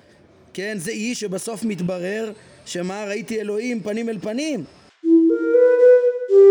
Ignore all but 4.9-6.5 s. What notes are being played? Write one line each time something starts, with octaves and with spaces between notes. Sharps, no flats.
E4
A#4
B4
B4
G4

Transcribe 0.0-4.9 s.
כן, זה איש שבסוף מתברר שמה ראיתי אלוהים פנים אל פנים